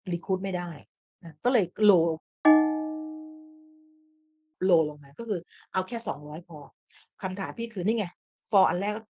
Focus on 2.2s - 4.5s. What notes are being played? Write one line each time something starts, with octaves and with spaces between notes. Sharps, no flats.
D#4 D#5 F#5 G#5 D6